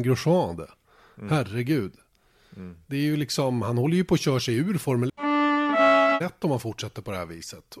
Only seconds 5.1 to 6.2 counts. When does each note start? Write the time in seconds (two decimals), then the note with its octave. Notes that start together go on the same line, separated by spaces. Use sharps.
5.21 D4
5.74 C#4 E5